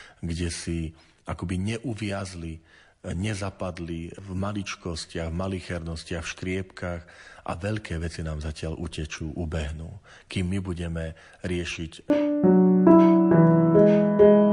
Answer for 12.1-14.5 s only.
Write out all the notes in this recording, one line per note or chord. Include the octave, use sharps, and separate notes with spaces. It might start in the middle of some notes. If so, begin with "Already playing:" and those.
Already playing: D4
F#3
E4
E3
G#3
G#3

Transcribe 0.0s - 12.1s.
kde si akoby neuviazli, nezapadli v maličkostiach, v malichernostiach, v škriepkách a veľké veci nám zatiaľ utečú, ubehnú, kým my budeme riešiť